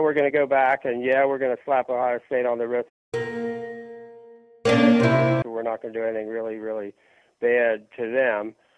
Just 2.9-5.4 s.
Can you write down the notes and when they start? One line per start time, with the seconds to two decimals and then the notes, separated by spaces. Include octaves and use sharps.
3.14 A#3
4.65 A#3 C#4 D4
5.00 C3 E4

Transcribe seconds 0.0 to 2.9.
we're going to go back and yeah, we're going to slap Ohio State on the wrist,